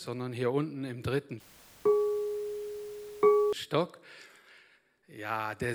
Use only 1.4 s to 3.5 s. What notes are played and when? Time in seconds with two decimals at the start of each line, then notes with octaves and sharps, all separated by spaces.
1.85 G#4
3.23 G#4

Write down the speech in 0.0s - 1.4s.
sondern hier unten im dritten